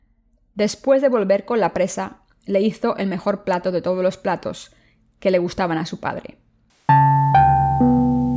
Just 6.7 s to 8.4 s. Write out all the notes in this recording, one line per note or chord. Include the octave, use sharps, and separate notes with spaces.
C#3 A5
D2 G5
B3